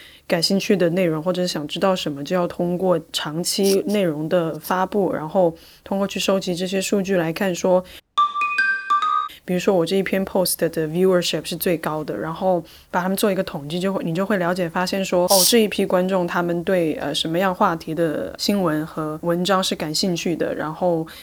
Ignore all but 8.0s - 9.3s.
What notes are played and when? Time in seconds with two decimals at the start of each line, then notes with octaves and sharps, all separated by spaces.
8.18 D6
8.41 D#7
8.58 G6
8.90 D6
9.02 D#6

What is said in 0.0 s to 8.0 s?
感兴趣的内容，或者想知道什么，就要通过长期内容的发布，然后通过去收集这些数据来看，说，